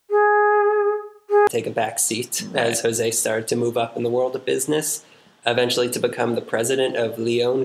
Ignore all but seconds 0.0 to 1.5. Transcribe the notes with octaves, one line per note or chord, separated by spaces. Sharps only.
G#4
G#4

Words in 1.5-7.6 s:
take a back seat as Jose started to move up in the world of business, eventually to become the president of Leone